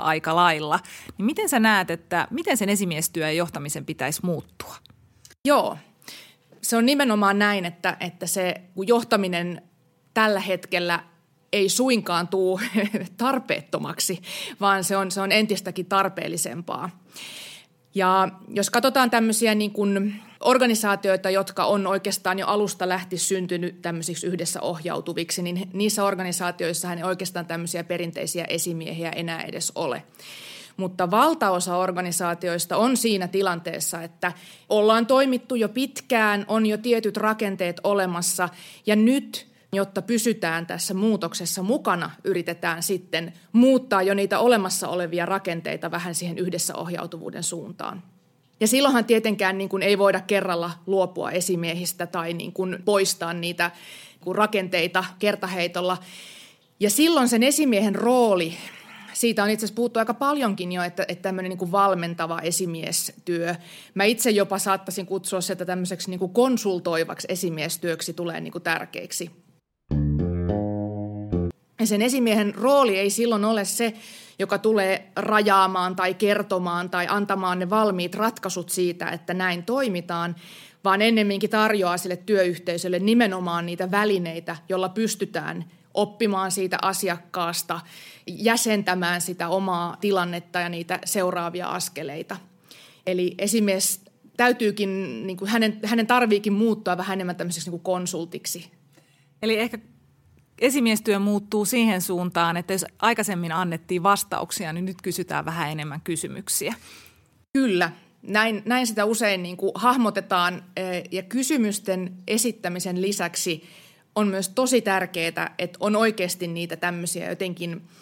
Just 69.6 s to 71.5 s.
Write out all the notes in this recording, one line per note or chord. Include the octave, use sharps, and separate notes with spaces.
D2
F2
G#2
F2